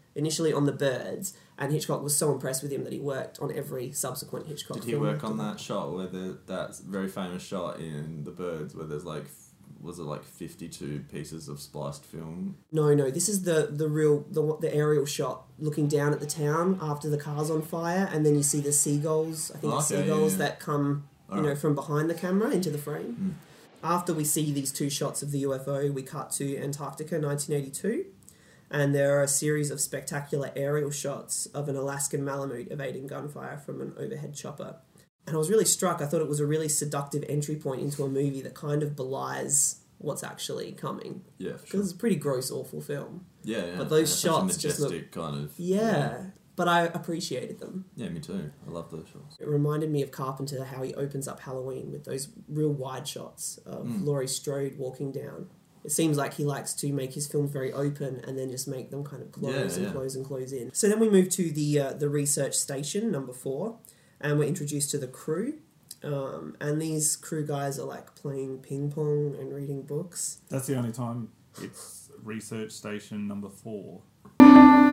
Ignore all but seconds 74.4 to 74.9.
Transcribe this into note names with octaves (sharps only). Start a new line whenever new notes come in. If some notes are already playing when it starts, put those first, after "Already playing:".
Already playing: C4 D4
D4